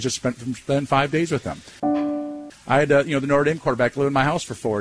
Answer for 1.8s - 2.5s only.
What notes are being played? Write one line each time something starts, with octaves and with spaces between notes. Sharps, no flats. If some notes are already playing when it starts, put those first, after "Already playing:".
D4 F#5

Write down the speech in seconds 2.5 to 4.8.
I had uh, you know the Notre Dame quarterback live in my house for four